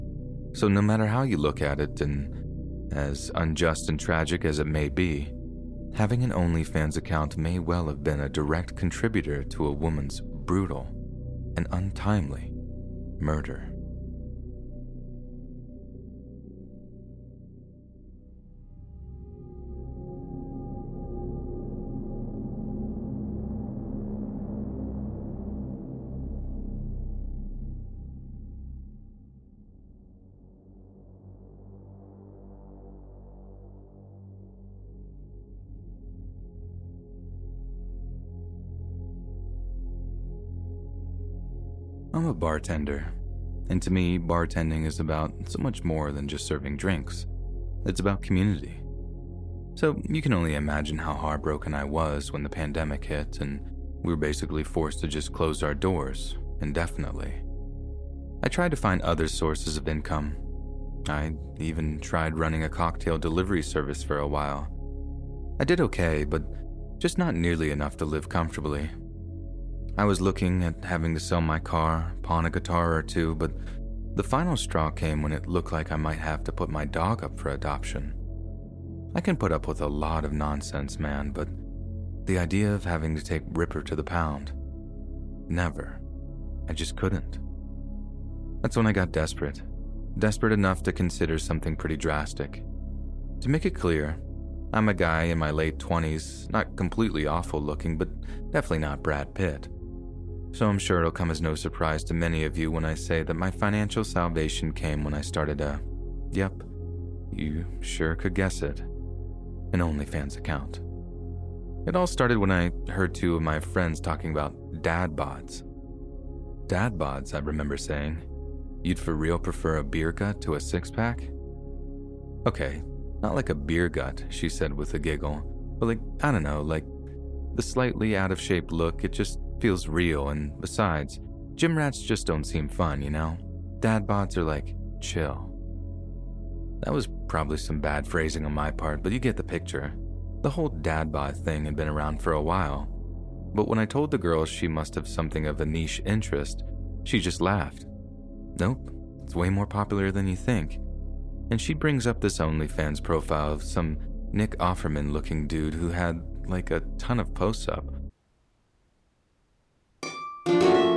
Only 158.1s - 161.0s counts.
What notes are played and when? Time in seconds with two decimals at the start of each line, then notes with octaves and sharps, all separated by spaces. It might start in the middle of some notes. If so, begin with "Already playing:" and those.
160.03 D6
160.46 F3 D4
160.61 A3 A#3 C#4 F#4
160.74 E5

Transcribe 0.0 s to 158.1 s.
So, no matter how you look at it, and as unjust and tragic as it may be, having an OnlyFans account may well have been a direct contributor to a woman's brutal and untimely murder. I'm a bartender, and to me, bartending is about so much more than just serving drinks. It's about community. So you can only imagine how heartbroken I was when the pandemic hit and we were basically forced to just close our doors indefinitely. I tried to find other sources of income. I even tried running a cocktail delivery service for a while. I did okay, but just not nearly enough to live comfortably. I was looking at having to sell my car, pawn a guitar or two, but the final straw came when it looked like I might have to put my dog up for adoption. I can put up with a lot of nonsense, man, but the idea of having to take Ripper to the pound, never. I just couldn't. That's when I got desperate. Desperate enough to consider something pretty drastic. To make it clear, I'm a guy in my late 20s, not completely awful looking, but definitely not Brad Pitt. So I'm sure it'll come as no surprise to many of you when I say that my financial salvation came when I started a, yep, you sure could guess it, an OnlyFans account. It all started when I heard two of my friends talking about dad bods. Dad bods, I remember saying. You'd for real prefer a beer gut to a six pack? Okay, not like a beer gut, she said with a giggle, but like, I don't know, like the slightly out of shape look, it just feels real, and besides, gym rats just don't seem fun, you know? Dad bods are like, chill. That was probably some bad phrasing on my part, but you get the picture. The whole dad bod thing had been around for a while. But when I told the girl she must have something of a niche interest, she just laughed. Nope, it's way more popular than you think. And she brings up this OnlyFans profile of some Nick Offerman looking dude who had like a ton of posts up,